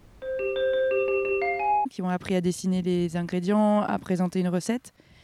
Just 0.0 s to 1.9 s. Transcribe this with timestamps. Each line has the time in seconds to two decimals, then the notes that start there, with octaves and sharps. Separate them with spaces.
0.22 C5
0.39 G4
0.56 C5
0.73 C5
0.91 G4
1.08 G4
1.25 G4
1.42 F5
1.59 G#5